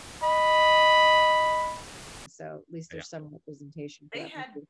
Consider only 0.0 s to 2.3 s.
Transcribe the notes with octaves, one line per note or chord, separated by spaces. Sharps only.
D#5 B5